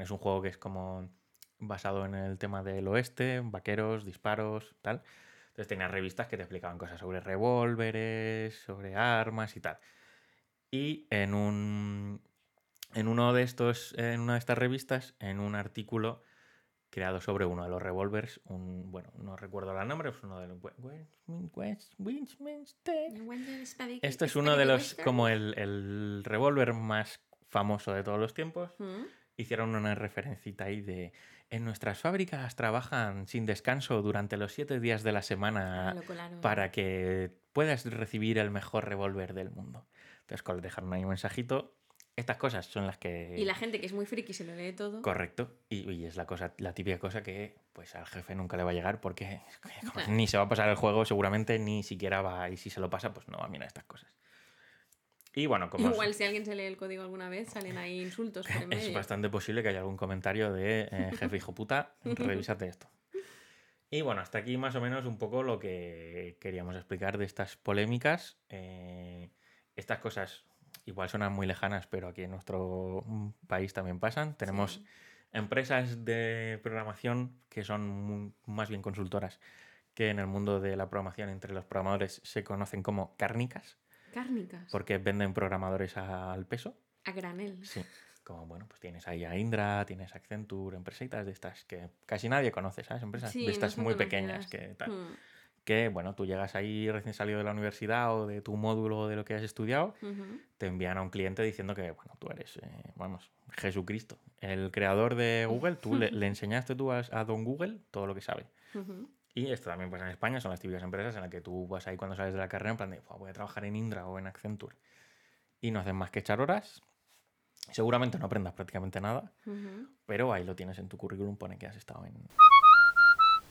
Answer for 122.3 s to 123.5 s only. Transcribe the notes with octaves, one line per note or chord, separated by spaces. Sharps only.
D#6
C#6
D#6
F6
F6
E6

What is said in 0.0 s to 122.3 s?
Es un juego que es como basado en el tema del oeste, vaqueros, disparos, tal. Entonces tenías revistas que te explicaban cosas sobre revólveres, sobre armas y tal. Y en un. En uno de estos. En una de estas revistas, en un artículo creado sobre uno de los revólveres, un, bueno, no recuerdo el nombre, es uno de los... Esto es uno de los, como el, el revólver más famoso de todos los tiempos. Mm. Hicieron una referencita ahí de, en nuestras fábricas trabajan sin descanso durante los siete días de la semana ah, para que puedas recibir el mejor revólver del mundo. Entonces, dejaron ahí un mensajito estas cosas son las que... Y la gente que es muy friki se lo lee todo. Correcto. Y, es la cosa, la típica cosa que pues al jefe nunca le va a llegar porque ni se va a pasar el juego seguramente, ni siquiera va... Y si se lo pasa, pues no va a mirar estas cosas. Y bueno, como... Igual si alguien se lee el código alguna vez, salen ahí insultos. es bastante posible que haya algún comentario de eh, jefe hijo puta, revísate esto. Y bueno, hasta aquí más o menos un poco lo que queríamos explicar de estas polémicas. Eh, estas cosas igual suenan muy lejanas, pero aquí en nuestro mm, país también pasan. Tenemos empresas de programación que son más bien consultoras, que en el mundo de la programación entre los programadores se conocen como cárnicas. Cárnicas. Porque venden programadores al peso. A granel. Sí. Como, bueno, pues tienes ahí a Indra, tienes Accenture, empresitas de estas que casi nadie conoce, ¿sabes? Empresas de estas muy pequeñas que tal. Hmm que, bueno, tú llegas ahí recién salido de la universidad o de tu módulo o de lo que has estudiado, te envían a un cliente diciendo que, bueno, tú eres, eh, vamos, Jesucristo, el creador de Google, tú le, enseñaste tú a, Don Google todo lo que sabe. Y esto también pues en España son las típicas empresas en las que tú vas ahí cuando sales de la carrera en plan de, voy a trabajar en Indra o en Accenture. Y no hacen más que echar horas Seguramente no aprendas prácticamente nada, pero ahí lo tienes en tu currículum, pone que has estado en